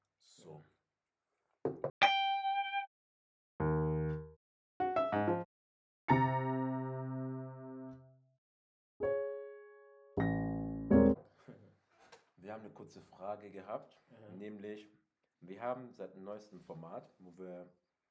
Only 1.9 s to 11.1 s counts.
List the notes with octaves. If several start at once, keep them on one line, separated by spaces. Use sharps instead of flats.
G5
D#2
F#4
E5
G#2
F3
C3 A#5 A6 C#7
G#4 C#5
A1 A#6
D#1 G#3 C4 A#4 C#5 D5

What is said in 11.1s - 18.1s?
Wir haben eine kurze Frage gehabt, Ja. nämlich wir haben seit dem neuesten Format, wo wir